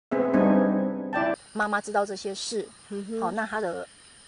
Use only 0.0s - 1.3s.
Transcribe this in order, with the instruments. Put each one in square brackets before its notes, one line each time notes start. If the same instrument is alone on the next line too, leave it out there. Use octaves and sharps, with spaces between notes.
[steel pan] B3 C4 G#4 E5
G3 B3 C4 D4 D#4 G#5
E4 D5 G5 A5